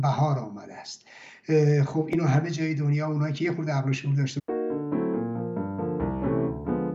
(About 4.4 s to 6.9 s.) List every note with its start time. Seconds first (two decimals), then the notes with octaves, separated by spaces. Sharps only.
4.48 A#3 D#4 F#4
4.70 D3
4.92 F#3 A3 C4 E4
5.13 A#2
5.35 F3 A#3
5.57 G2
5.78 D3 F3 A#3
6.00 C2
6.22 C3 E3 A3 C#4
6.44 D2
6.65 D3 F3 G#3 B3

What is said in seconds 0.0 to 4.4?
بهار آمده است. خب اینو همه جای دنیا اونایی که یه خورده عقل داشته